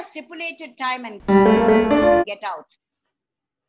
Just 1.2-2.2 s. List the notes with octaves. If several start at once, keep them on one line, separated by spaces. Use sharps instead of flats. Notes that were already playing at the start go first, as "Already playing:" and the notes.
G3
A3
A#3
A3
D4
F4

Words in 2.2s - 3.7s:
get out.